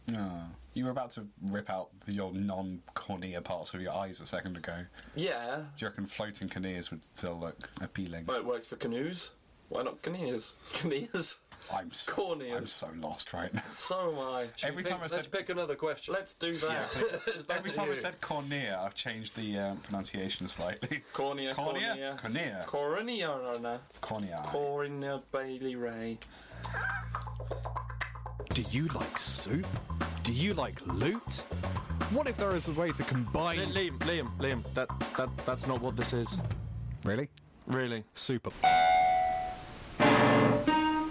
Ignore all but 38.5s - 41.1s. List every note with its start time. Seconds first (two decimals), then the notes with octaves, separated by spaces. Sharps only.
38.64 E5 F#5
40.00 A#2 C#3 A3 D4 C5 G#5
40.67 D#4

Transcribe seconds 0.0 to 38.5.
Oh, you were about to rip out the, your non-cornea parts of your eyes a second ago. Yeah, Do you reckon floating corneas would still look appealing? well, it works for canoes. Why not canoes? Canoes. I'm so, Corneas. I'm so lost right now. So am I. Every time I Let's said pick another question. Let's do that. every time I said cornea, I've changed the um, pronunciation slightly. Cornea, Cornea, cornea. cornea, Cornea, cornea. Cornea Bailey Rae. Do you like soup? Do you like loot? What if there is a way to combine? Liam, Liam, Liam, that, that, that's not what this is. Really? Really. Super